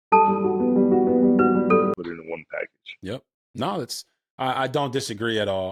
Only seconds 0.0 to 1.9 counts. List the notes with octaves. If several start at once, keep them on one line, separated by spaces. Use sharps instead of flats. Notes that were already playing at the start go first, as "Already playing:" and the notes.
G3 A4 A5
G3
F#4
B3
G3
F#4
B3
G3
F#4 B4
G3
G3 A4